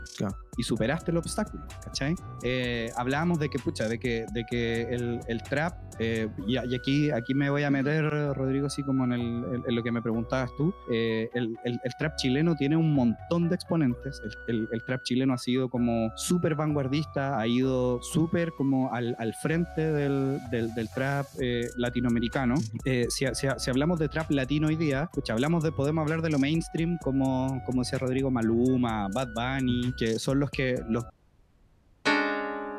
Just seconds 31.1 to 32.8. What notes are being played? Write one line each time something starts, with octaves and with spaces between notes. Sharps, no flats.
G#3 C#4 D4 F#4